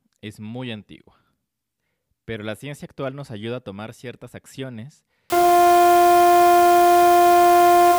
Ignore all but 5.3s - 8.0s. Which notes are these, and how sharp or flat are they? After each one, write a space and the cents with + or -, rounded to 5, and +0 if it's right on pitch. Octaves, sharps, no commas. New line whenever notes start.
F4 +5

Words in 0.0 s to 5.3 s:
es muy antigua, pero la ciencia actual nos ayuda a tomar ciertas acciones